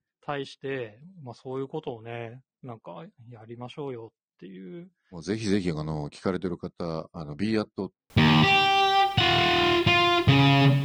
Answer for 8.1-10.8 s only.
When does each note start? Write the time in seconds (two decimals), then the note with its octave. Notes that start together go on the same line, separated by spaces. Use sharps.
8.17 D#2
8.43 G4
9.18 F4 F#5
9.87 F4
10.28 C#3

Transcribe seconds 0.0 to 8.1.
対して、まあそういうことをね、なんかやりましょうよっていう、もうぜひぜひ、あの、聞かれてる方、あの、b アット